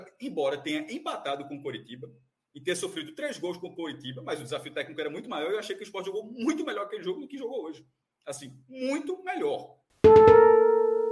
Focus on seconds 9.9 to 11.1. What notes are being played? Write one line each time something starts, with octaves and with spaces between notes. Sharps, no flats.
A4
A4
A#4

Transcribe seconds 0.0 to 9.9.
embora tenha empatado com o Coritiba e ter sofrido três gols com o Coritiba, mas o desafio técnico era muito maior, eu achei que o esporte jogou muito melhor aquele jogo do que jogou hoje. Assim, muito melhor.